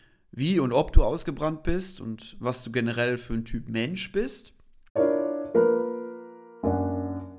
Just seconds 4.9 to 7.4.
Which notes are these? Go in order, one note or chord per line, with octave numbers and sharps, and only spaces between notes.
D4 E4 F4 A#4 C#5 D5
F3 A#3 A#4 B4
F#2 A#3 D4 F#5